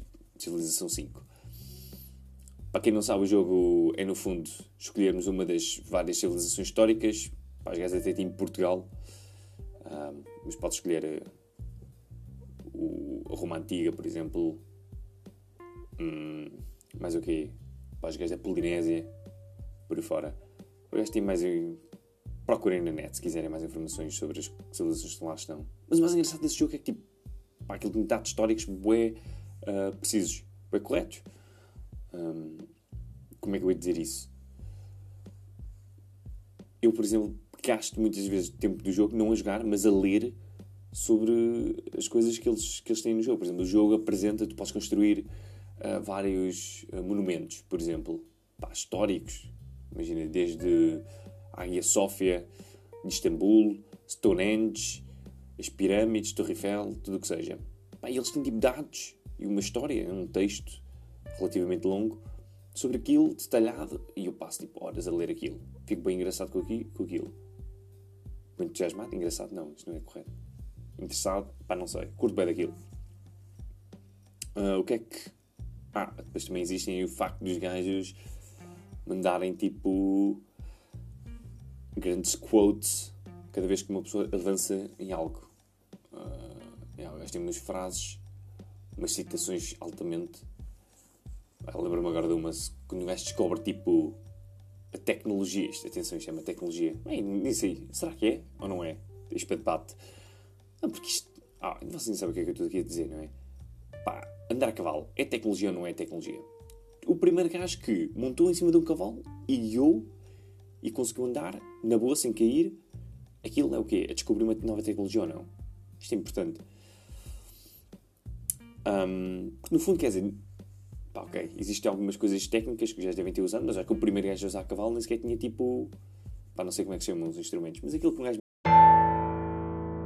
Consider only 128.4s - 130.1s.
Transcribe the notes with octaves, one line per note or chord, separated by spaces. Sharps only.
A1 E2 A5 C7